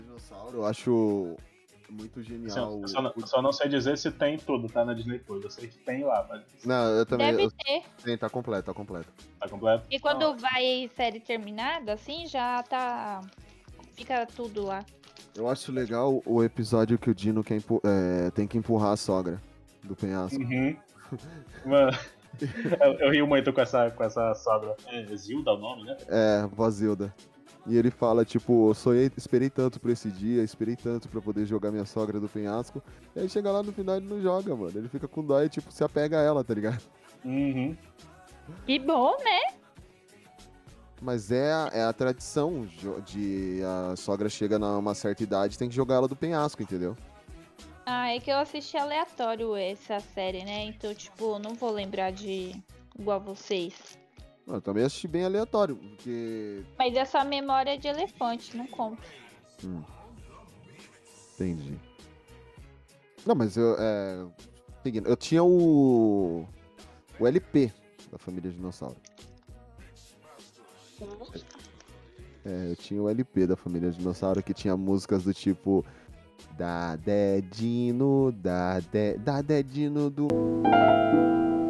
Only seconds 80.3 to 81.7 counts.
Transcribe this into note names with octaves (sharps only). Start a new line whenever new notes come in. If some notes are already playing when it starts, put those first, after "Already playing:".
Already playing: A2 E3 B3
A2 G5
F5
E5
F5
E3 B3